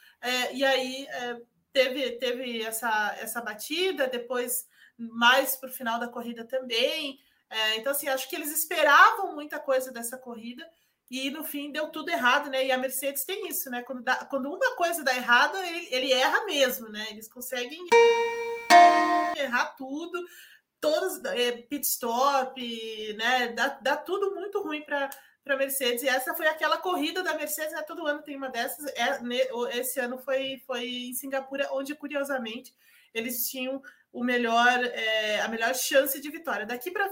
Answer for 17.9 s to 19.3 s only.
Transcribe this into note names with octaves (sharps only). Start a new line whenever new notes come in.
A#4
D#4 F4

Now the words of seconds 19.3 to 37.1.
errar tudo, todos é, pit stop, né? Dá, dá tudo muito ruim para para Mercedes. E essa foi aquela corrida da Mercedes, né? Todo ano tem uma dessas. É, esse ano foi, foi em Singapura, onde, curiosamente, eles tinham o melhor, é, a melhor chance de vitória. Daqui para